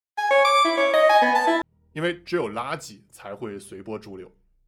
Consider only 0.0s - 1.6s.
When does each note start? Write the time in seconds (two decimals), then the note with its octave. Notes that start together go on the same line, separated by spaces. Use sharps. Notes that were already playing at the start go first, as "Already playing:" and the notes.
0.18 G#5
0.30 C#5
0.44 D6
0.65 E4
0.77 C#5
0.94 D#5
1.09 G#5
1.22 B3
1.35 A5
1.47 E4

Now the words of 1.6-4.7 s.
因为只有垃圾才会随波逐流。